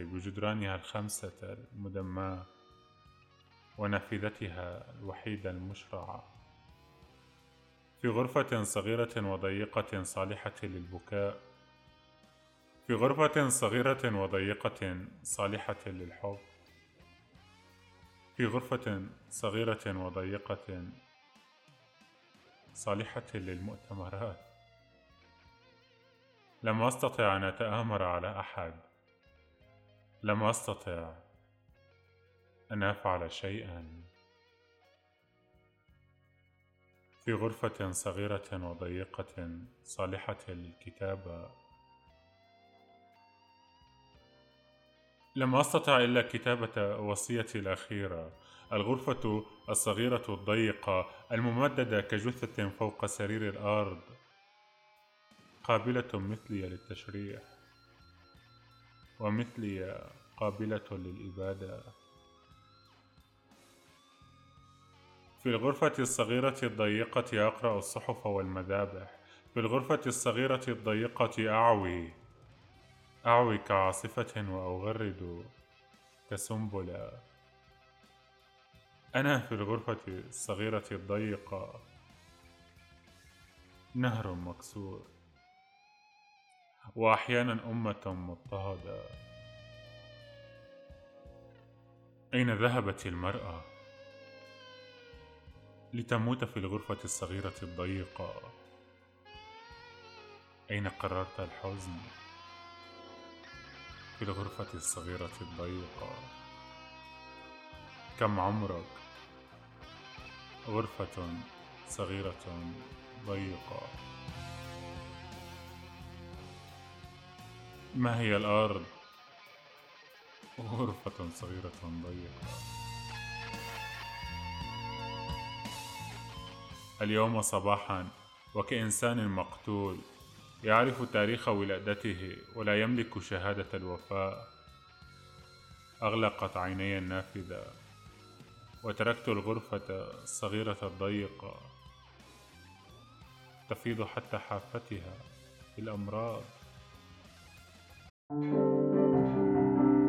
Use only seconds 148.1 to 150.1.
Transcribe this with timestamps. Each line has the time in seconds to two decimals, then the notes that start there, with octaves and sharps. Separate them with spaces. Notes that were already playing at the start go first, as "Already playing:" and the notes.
148.30 D3
148.51 G3 C4 A4 D5
148.72 D3
148.92 G3 C4 A4 D5
149.13 C2
149.34 C3 G3 D4
149.54 C2
149.75 C3 G3 D4